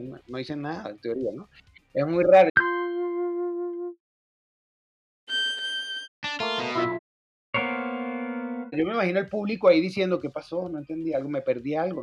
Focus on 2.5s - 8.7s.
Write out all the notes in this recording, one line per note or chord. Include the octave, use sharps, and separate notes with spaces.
F4 C6 G6
G6
G6
D4
A3 A#3 F4
B2
B1 E4 F4 E5
A#3 B3 A#4 C5 C#5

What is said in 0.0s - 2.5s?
no, dicen nada en teoría, ¿no? Es muy raro.